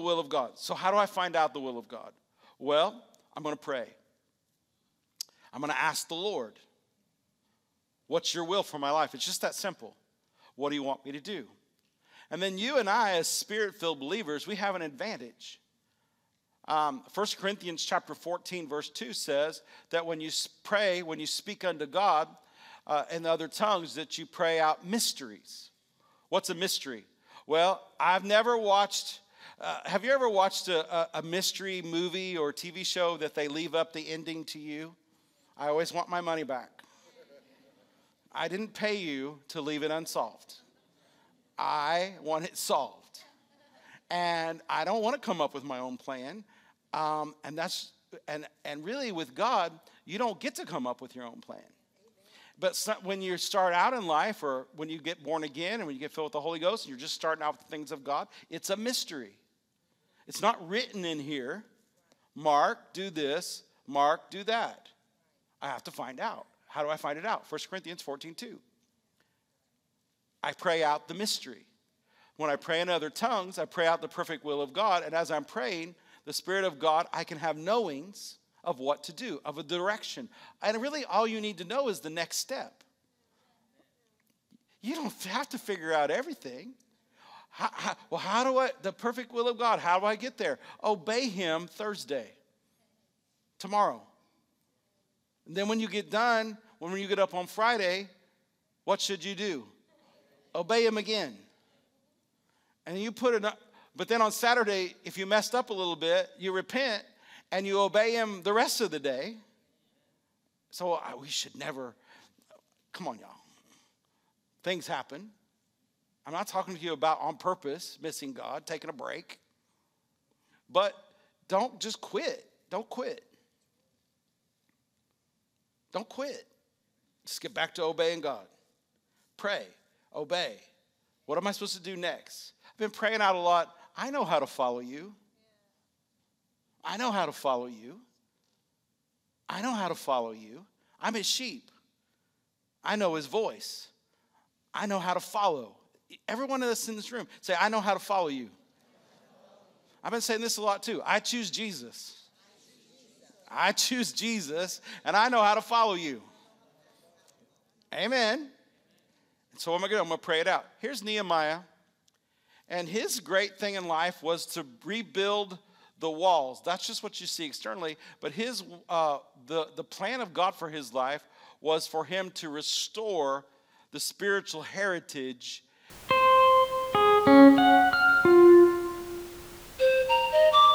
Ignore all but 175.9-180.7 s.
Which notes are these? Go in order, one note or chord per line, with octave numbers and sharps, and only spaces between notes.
C5
G#4
C#4
F#5
F6
F4
C5
A#5
D#5
D6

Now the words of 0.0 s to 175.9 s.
will of God. So, how do I find out the will of God? Well, I'm going to pray. I'm going to ask the Lord, What's your will for my life? It's just that simple. What do you want me to do? And then you and I, as spirit filled believers, we have an advantage. Um, 1 Corinthians chapter 14, verse 2 says that when you pray, when you speak unto God uh, in other tongues, that you pray out mysteries. What's a mystery? Well, I've never watched Uh, have you ever watched a, a, mystery movie or TV show that they leave up the ending to you? I always want my money back. I didn't pay you to leave it unsolved. I want it solved. And I don't want to come up with my own plan. Um, and that's and and really with God, you don't get to come up with your own plan. But when you start out in life, or when you get born again, and when you get filled with the Holy Ghost, and you're just starting out with the things of God, it's a mystery. It's not written in here. Mark, do this. Mark, do that. I have to find out. How do I find it out? 1 Corinthians 14 2. I pray out the mystery. When I pray in other tongues, I pray out the perfect will of God. And as I'm praying, the Spirit of God, I can have knowings of what to do, of a direction. And really, all you need to know is the next step. You don't have to figure out everything. How, how, well, how do I, the perfect will of God, how do I get there? Obey Him Thursday, tomorrow. And then when you get done, when you get up on Friday, what should you do? Obey Him again. And you put it, up, but then on Saturday, if you messed up a little bit, you repent and you obey him the rest of the day. So we should never, come on, y'all. Things happen. I'm not talking to you about on purpose missing God, taking a break. But don't just quit. Don't quit. Don't quit. Just get back to obeying God. Pray, obey. What am I supposed to do next? I've been praying out a lot. I know how to follow you. I know how to follow you. I know how to follow you. I'm his sheep. I know his voice. I know how to follow. Everyone of us in this room say, I know how to follow you. I've been saying this a lot too. I choose Jesus. I choose Jesus, and I know how to follow you. Amen. And so what am I going to I'm going to pray it out. Here's Nehemiah. And his great thing in life was to rebuild the walls. That's just what you see externally. But his, uh, the, the plan of God for his life was for him to restore the spiritual heritage